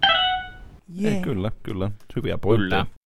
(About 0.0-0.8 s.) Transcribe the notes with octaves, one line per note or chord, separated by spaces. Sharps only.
G5
E5
F#5